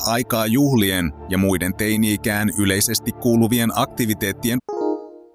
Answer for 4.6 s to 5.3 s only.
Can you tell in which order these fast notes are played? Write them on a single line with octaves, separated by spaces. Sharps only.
G#4 F4 A#4 D#4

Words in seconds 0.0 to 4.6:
aikaa juhlien ja muiden teini-ikään yleisesti kuuluvien aktiviteettien